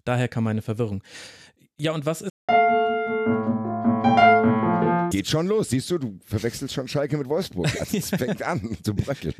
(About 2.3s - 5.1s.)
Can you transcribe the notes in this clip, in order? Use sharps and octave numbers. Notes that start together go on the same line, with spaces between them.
A3 F5
A3
A3
A3
A2
A2
F4
A2
A2 G5
F5
A3
A2
F3
F3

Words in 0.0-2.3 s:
Daher kam meine Verwirrung. Ja, und was ist.